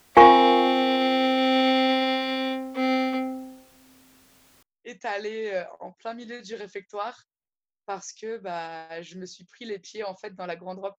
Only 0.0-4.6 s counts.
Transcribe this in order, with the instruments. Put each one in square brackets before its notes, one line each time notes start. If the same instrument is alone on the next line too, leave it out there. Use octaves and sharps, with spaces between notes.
[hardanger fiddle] C4 [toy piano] F4 A#4 F5 G#5 C#6
[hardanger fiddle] C4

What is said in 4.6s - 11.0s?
euh, étalé euh, en plein milieu du réfectoire parce que bah, je me suis pris les pieds en fait dans la grande robe